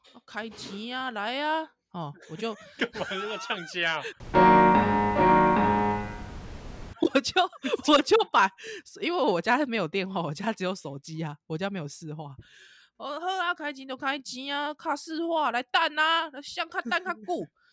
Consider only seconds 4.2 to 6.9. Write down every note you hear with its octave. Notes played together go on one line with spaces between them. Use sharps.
D#3 F#3 A#3 D4
G#2
D#3 F#3 A#3 D4
G#2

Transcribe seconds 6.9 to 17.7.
我就我就把，因为我家没有电话，我家只有手机啊，我家没有市话。哦呵啊，开机就开机啊，卡市话来蛋啊，想卡蛋卡固。